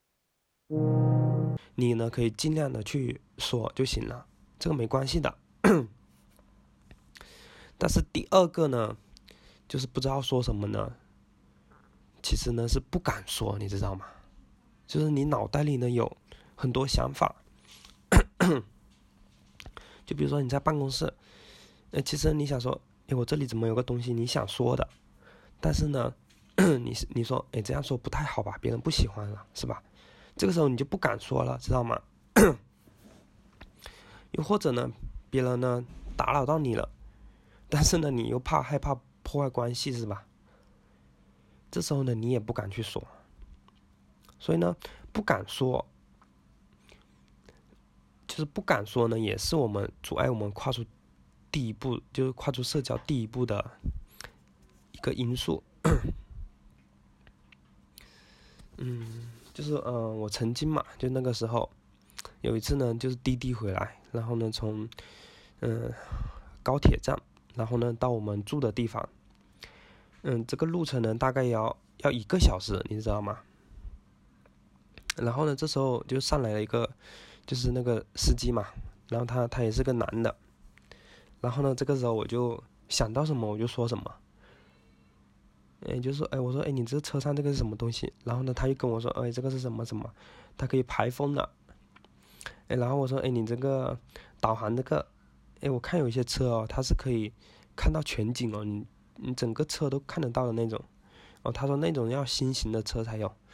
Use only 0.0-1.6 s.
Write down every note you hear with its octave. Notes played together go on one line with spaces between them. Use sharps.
B2 D#3 F3 G3